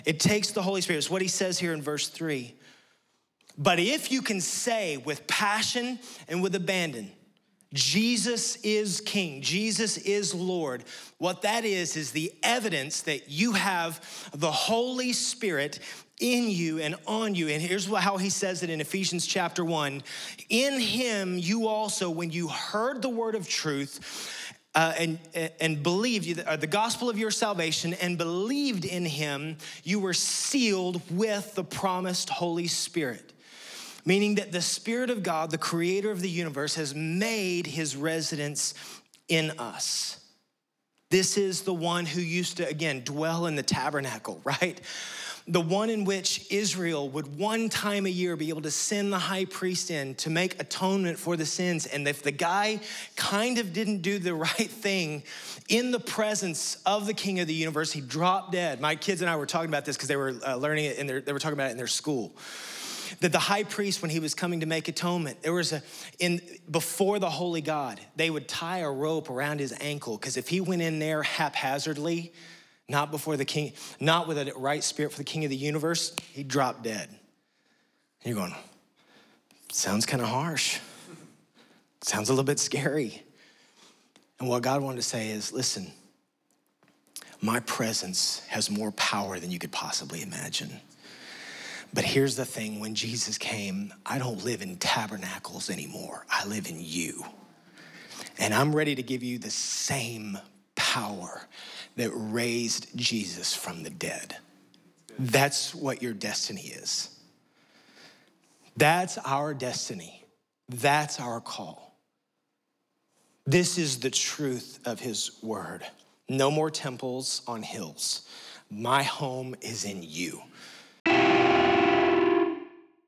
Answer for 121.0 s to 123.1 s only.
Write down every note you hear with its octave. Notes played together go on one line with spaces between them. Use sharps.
E4 F4 G4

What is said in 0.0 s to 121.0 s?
It takes the Holy Spirit. It's what he says here in verse 3. But if you can say with passion and with abandon, Jesus is King. Jesus is Lord. What that is, is the evidence that you have the Holy Spirit in you and on you. And here's how he says it in Ephesians chapter 1 In him, you also, when you heard the word of truth, uh, and, and believed uh, the gospel of your salvation and believed in him, you were sealed with the promised Holy Spirit meaning that the Spirit of God, the creator of the universe, has made his residence in us. This is the one who used to, again, dwell in the tabernacle, right? The one in which Israel would one time a year be able to send the high priest in to make atonement for the sins. And if the guy kind of didn't do the right thing in the presence of the king of the universe, he dropped dead. My kids and I were talking about this because they were uh, learning it and they were talking about it in their school that the high priest, when he was coming to make atonement, there was a, in, before the holy God, they would tie a rope around his ankle because if he went in there haphazardly, not before the king, not with a right spirit for the king of the universe, he'd drop dead. And you're going, sounds kind of harsh. Sounds a little bit scary. And what God wanted to say is listen, my presence has more power than you could possibly imagine. But here's the thing when Jesus came, I don't live in tabernacles anymore, I live in you. And I'm ready to give you the same power that raised Jesus from the dead. That's what your destiny is. That's our destiny. That's our call. This is the truth of his word. No more temples on hills. My home is in you.